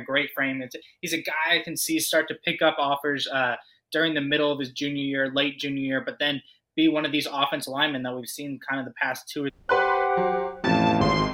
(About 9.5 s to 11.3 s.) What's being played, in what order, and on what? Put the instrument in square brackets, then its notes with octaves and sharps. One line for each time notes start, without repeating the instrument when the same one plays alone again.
[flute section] G4 C5 F#5 [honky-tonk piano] B4 C6 F#6
[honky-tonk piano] F#3
[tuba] A1 [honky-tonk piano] F2 C3 [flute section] F5 [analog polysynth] A5
[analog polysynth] G#1 C6